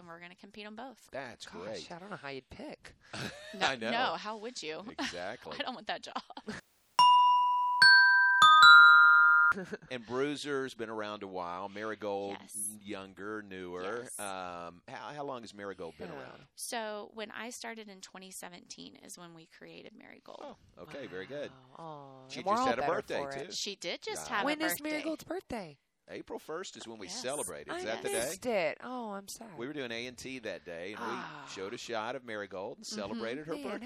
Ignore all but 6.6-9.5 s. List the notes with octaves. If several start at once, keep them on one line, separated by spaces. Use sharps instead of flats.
B5
G6
D#6
F6